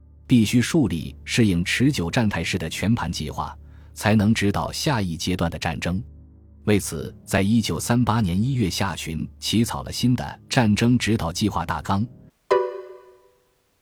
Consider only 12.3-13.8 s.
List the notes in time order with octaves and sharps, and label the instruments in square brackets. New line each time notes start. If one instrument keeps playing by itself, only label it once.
[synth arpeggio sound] F#4 G4 B4 D5 B5